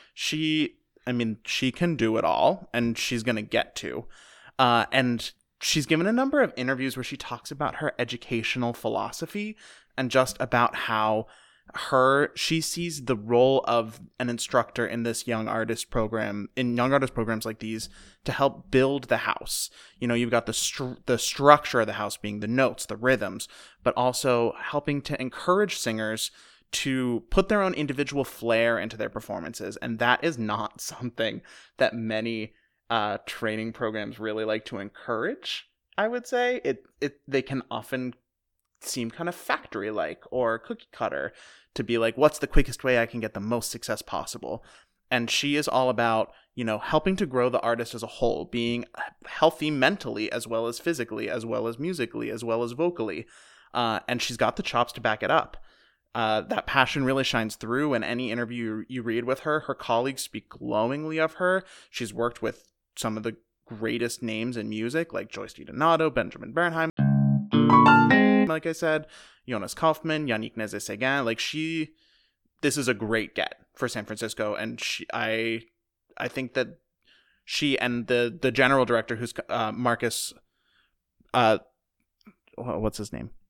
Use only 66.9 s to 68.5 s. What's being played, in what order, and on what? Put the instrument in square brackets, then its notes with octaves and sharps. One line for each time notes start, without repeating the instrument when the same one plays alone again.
[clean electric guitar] C#2
A#2 D3
[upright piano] B5 C#6
A5 F6
[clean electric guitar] G#3 C4 [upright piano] A#6